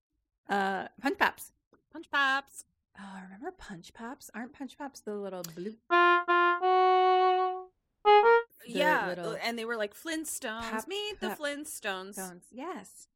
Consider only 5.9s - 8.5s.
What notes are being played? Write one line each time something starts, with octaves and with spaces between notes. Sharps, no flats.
F4
F4
F#4
G#4
A#4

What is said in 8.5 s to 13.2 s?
the yeah, little and they were like Flintstones. Pop- Meet the Flintstones. stones. Yes.